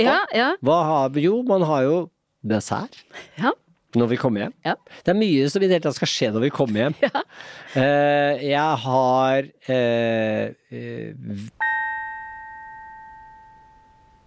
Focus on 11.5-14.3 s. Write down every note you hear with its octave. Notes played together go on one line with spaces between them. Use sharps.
A5 G6 A#6